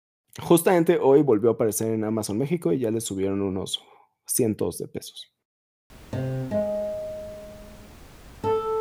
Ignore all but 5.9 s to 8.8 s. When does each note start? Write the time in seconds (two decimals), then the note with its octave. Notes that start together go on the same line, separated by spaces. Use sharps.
6.13 C3
6.51 G#3
8.44 A4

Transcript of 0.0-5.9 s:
justamente hoy volvió a aparecer en Amazon México y ya le subieron unos cientos de pesos.